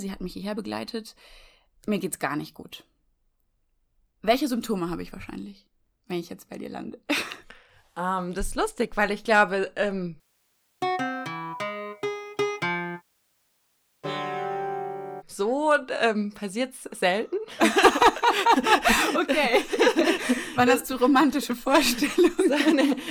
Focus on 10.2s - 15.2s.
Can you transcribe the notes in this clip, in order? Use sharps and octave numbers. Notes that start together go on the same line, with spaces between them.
F#4
C4
E3
G#3
G#4
G#4
F3
D3 F#3 G3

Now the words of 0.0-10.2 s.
Sie hat mich hierher begleitet. Mir geht's gar nicht gut. Welche Symptome habe ich wahrscheinlich, wenn ich jetzt bei dir lande? Ähm, das ist lustig, weil ich glaube, ähm,